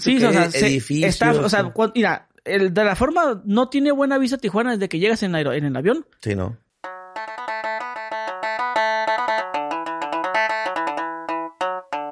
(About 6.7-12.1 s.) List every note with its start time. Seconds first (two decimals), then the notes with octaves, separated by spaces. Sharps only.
6.84 F#3
7.16 A3
7.28 A3
7.38 B3
7.48 A3
7.64 A3
7.80 B3
7.96 A3
8.11 A3
8.27 F#3
8.43 A3
8.59 B3
8.76 A3
9.07 A3
9.18 B3
9.28 A3
9.38 F#3
9.54 D3
9.71 E3
9.86 E3
10.02 D3
10.12 E3
10.24 F#3
10.35 A3
10.49 A3
10.66 F#3
10.76 E3
10.87 D3
10.97 E3
11.29 E3
11.61 F#3
11.93 D3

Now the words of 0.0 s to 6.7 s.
Sí, que o sea, se- edificios. está, o sea, mira, el, de la forma no tiene buena vista Tijuana desde que llegas en, el avión Sí, ¿no?